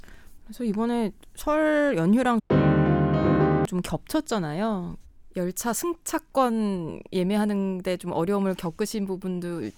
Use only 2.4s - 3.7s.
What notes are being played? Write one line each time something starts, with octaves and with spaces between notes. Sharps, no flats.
D#2 D3 G3 C4 D#4
F4
D#4
D#2 D3 G3 C4 F4
G3 G4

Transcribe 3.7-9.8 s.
좀 겹쳤잖아요. 열차 승차권 예매하는데 좀 어려움을 겪으신 부분도